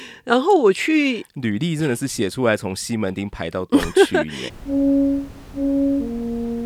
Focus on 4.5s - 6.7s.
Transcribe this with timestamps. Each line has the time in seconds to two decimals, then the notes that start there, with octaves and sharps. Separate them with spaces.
4.67 C#4
5.56 C#4
6.00 A#3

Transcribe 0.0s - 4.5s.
然后我去，履历真的是写出来，从西门町排到东区呢，